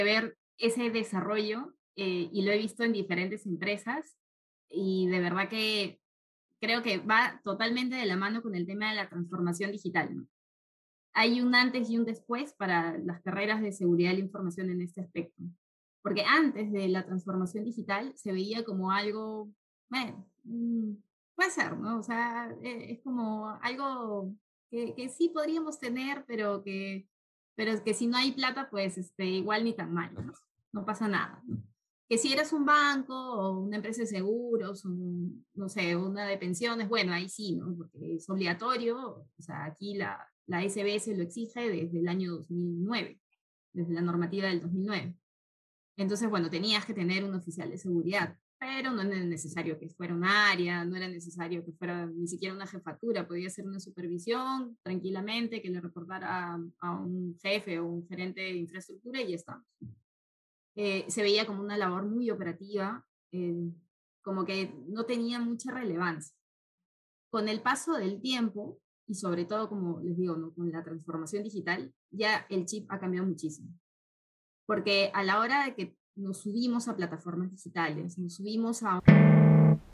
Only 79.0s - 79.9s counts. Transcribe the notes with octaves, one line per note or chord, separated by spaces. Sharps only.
D#3 G3 A3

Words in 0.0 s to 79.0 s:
ver ese desarrollo eh, y lo he visto en diferentes empresas y de verdad que creo que va totalmente de la mano con el tema de la transformación digital. Hay un antes y un después para las carreras de seguridad de la información en este aspecto. Porque antes de la transformación digital se veía como algo, bueno, mm, puede ser, ¿no? O sea, e, es como algo que, sí podríamos tener, pero que, pero que si no hay plata, pues este, igual ni tan mal, ¿no? No pasa nada. Que si eres un banco o una empresa de seguros, no sé, una de pensiones, bueno, ahí sí, ¿no? Porque es obligatorio, o sea, aquí la, la SBS lo exige desde el año 2009, desde la normativa del 2009. Entonces, bueno, tenías que tener un oficial de seguridad pero no era necesario que fuera un área, no era necesario que fuera ni siquiera una jefatura, podía ser una supervisión tranquilamente, que le reportara a, un jefe o un gerente de infraestructura y ya estamos. Eh, se veía como una labor muy operativa, eh, como que no tenía mucha relevancia. Con el paso del tiempo, y sobre todo, como les digo, ¿no? con la transformación digital, ya el chip ha cambiado muchísimo. Porque a la hora de que nos subimos a plataformas digitales, nos subimos a